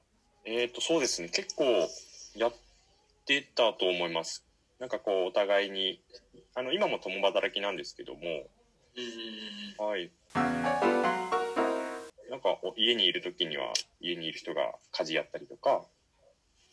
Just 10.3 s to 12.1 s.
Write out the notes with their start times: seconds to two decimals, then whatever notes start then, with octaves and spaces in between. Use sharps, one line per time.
10.35 E2 C#3 F#4 E6
10.64 C#5 D5 F#5 G#5
10.82 G3 B3 D4 F4 A4
11.03 F#3 F5 F#5 C6
11.31 F#4 A#4 C#6 E6
11.56 C4 D#4 E4 F#4 A#4